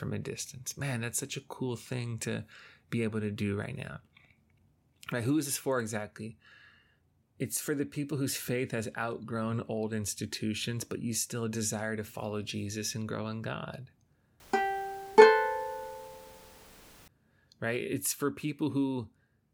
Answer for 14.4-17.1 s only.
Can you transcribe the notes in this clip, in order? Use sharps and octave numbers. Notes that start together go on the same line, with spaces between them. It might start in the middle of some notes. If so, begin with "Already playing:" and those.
G4
A4 B4 C5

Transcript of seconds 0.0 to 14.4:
from a distance. Man that's such a cool thing to be able to do right now Right? Who is this for exactly? It's for the people whose faith has outgrown old institutions, but you still desire to follow Jesus and grow in God.